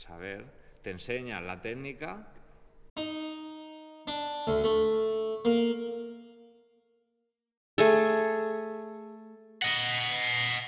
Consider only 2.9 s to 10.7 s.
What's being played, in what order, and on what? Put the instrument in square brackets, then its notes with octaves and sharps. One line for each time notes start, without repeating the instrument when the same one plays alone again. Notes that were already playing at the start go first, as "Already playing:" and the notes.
[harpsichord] D#4
D4
D2
A3
A#3
[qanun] A3 G#4 A4
[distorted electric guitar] D#5 F#5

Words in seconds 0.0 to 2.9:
saber, te enseñan la técnica